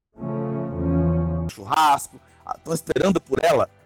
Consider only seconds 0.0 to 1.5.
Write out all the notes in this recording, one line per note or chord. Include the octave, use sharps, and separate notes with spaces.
C#3 F3 A3 C#4
E2 C#3 F3 C#4